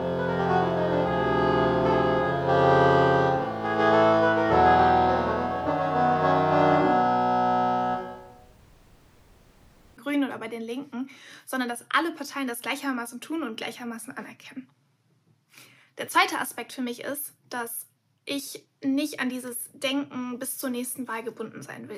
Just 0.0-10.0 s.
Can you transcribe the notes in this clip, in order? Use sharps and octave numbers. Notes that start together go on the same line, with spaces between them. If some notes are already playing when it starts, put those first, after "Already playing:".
Already playing: F2 C3 F3
B4
A#4
G4
F#4
E4
D#4
D4
D2 C3 F3 G#4
A4
G#4
F2 C#3 F3
G4
A2 E3
G#4
G#4
A4
B4
A#4
E2 B2 F#3 A4
G#4
G4
C4
A#3
A3
B3
C#4
F#2 D#3 F#3 D4
C#4
B3
C#4
D4
B2 F#3